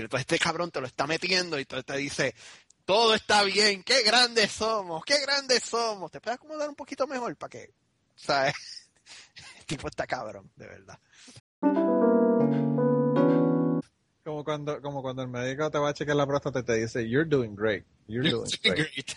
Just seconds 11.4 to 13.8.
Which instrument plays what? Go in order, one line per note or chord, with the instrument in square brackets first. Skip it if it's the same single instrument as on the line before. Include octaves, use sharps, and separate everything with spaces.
[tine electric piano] G3 C#4 G4 [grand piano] D4
[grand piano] E4
B3
A#3
[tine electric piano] D3 A#3 C#4
[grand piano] B3
[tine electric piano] E3 B3 D4 F#4 B4 [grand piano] C#4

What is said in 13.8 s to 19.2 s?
Como cuando, como cuando el médico te va a chequear la próstata y te dice, you're doing great, you're doing great.